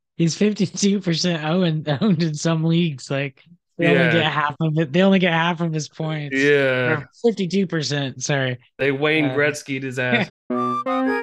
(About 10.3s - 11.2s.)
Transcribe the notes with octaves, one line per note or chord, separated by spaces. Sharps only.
B2 D6
C4 F#5 D#6
G#4 A#4 G#6